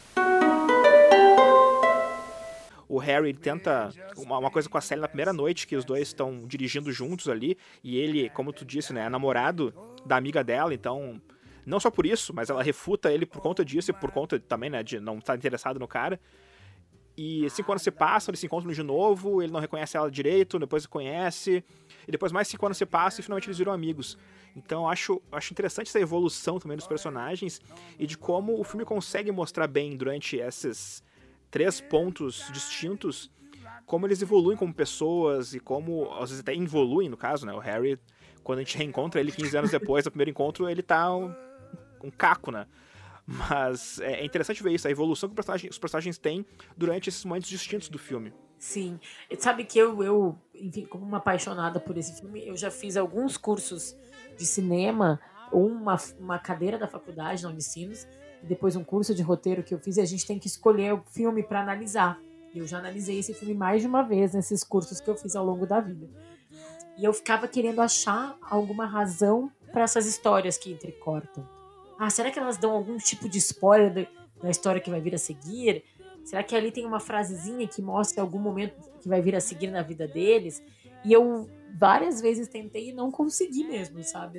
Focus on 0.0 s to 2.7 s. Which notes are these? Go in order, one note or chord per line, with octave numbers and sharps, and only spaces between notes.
F#4
D#4
B4
D5
G4
C5
E5